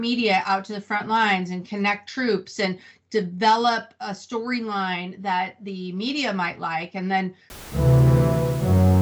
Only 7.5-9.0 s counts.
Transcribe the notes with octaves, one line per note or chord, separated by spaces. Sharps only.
D2 C3 E3
F#2 F#3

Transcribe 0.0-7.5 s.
media out to the front lines and connect troops and develop a storyline that the media might like, and then